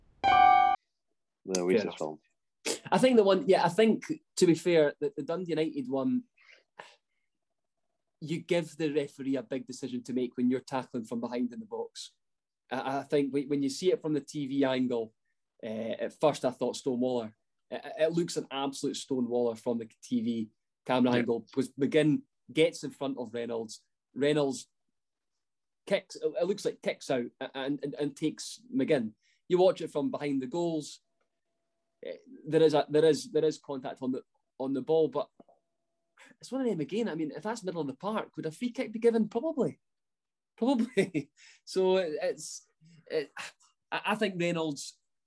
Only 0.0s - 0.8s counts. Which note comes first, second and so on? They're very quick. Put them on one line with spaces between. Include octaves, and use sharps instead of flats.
G5 F#5 D6